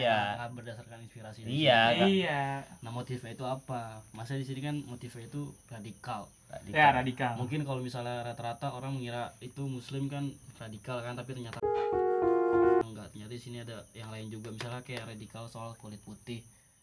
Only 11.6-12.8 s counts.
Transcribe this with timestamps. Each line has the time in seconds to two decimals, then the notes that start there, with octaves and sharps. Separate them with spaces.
11.62 G#4 A#4
11.93 F#4
12.22 F4
12.53 F4
12.62 F#4